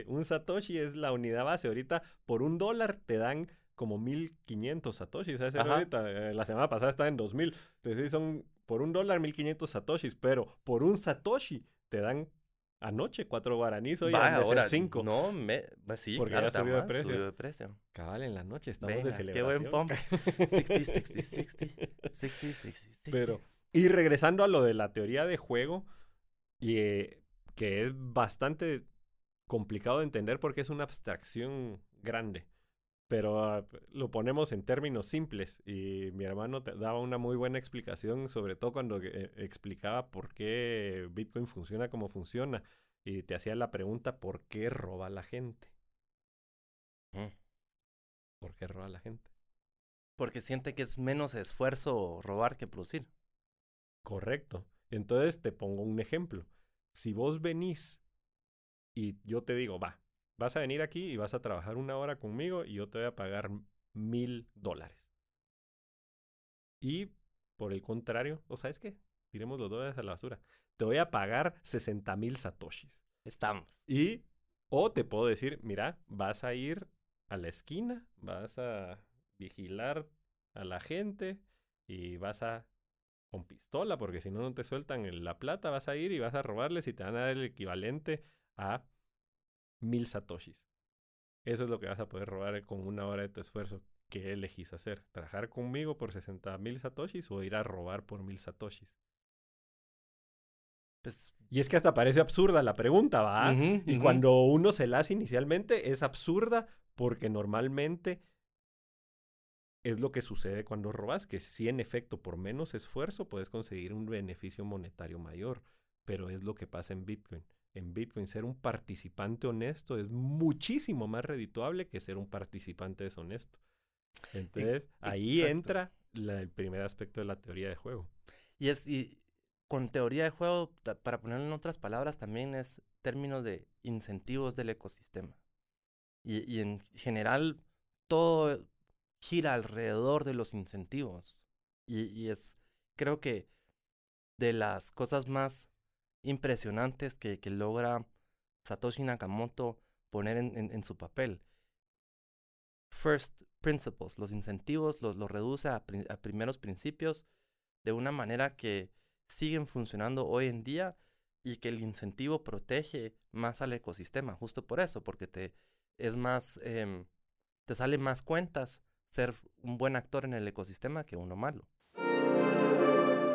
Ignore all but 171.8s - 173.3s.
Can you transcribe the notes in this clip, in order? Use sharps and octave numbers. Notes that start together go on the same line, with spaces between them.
D3 F3 G#3 C4 A#4
C5
D5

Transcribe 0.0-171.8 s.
Un Satoshi es la unidad base. Ahorita por un dólar te dan como 1500 Satoshis. ¿sabes? Ahorita, eh, la semana pasada estaba en 2000. Entonces son por un dólar 1500 Satoshis. Pero por un Satoshi te dan anoche cuatro guaraníes. Hoy ahora cinco. No, me, pues sí, porque ya subió de precio. Subió de precio. Cabal, en la noche estamos de celebración. Qué buen pump. 60, 60, 60. 60, 60, Pero, y regresando a lo de la teoría de juego, y eh, que es bastante complicado de entender porque es una abstracción grande. Pero ah, lo ponemos en términos simples y mi hermano daba una muy buena explicación, sobre todo cuando eh, explicaba por qué Bitcoin funciona como funciona y te hacía la pregunta ¿por qué roba la gente? ¿Por qué roba la gente? Porque siente que es menos esfuerzo robar que producir. Correcto. Entonces te pongo un ejemplo si vos venís y yo te digo, va, vas a venir aquí y vas a trabajar una hora conmigo y yo te voy a pagar mil dólares. Y por el contrario, ¿o sabes qué? Tiremos los dólares a la basura. Te voy a pagar 60 mil satoshis. Estamos. Y, o te puedo decir, mira, vas a ir a la esquina, vas a vigilar a la gente y vas a con pistola, porque si no, no te sueltan la plata, vas a ir y vas a robarles y te van a dar el equivalente a mil satoshis. Eso es lo que vas a poder robar con una hora de tu esfuerzo. ¿qué elegís hacer? ¿Trabajar conmigo por 60 mil satoshis o ir a robar por mil satoshis? Pues, Y es que hasta parece absurda la pregunta, ¿va? Y cuando uno se la hace inicialmente es absurda porque normalmente es lo que sucede cuando robas, que sí en efecto por menos esfuerzo puedes conseguir un beneficio monetario mayor, pero es lo que pasa en Bitcoin. En Bitcoin ser un participante honesto es muchísimo más redituable que ser un participante deshonesto. Entonces ahí Exacto. entra la- el primer aspecto de la teoría de juego. Y es, y con teoría de juego, para ponerlo en otras palabras, también es términos de incentivos del ecosistema. Y, y en general, todo gira alrededor de los incentivos. Y, es, creo que, de las cosas más impresionantes que, logra Satoshi Nakamoto poner en, su papel. First principles, los incentivos los, reduce a, pri- a primeros principios de una manera que siguen funcionando hoy en día y que el incentivo protege más al ecosistema, justo por eso, porque te es más, em, te sale más cuentas ser un buen actor en el ecosistema que uno malo.